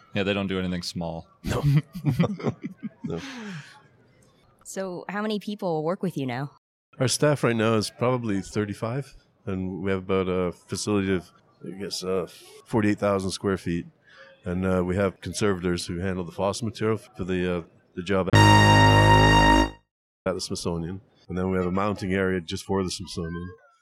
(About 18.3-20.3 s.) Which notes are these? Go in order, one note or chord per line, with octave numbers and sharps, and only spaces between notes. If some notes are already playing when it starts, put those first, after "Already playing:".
G#1 A#5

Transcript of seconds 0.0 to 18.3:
Yeah, they don't do anything small. No. no. So, how many people work with you now? Our staff right now is probably 35, and we have about a facility of, I guess, uh, 48,000 square feet. And uh, we have conservators who handle the fossil material for the, uh, the job